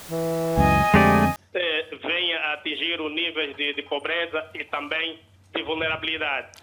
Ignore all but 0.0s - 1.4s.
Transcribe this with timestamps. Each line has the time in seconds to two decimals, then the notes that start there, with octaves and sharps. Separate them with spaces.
0.10 E3
0.57 C#2 F#2 D#5 G#5
0.94 F2 D3 G#3 A3 C4 G4 D5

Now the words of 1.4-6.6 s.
eh, venha a atingir o nível de, de, pobreza e também de vulnerabilidade.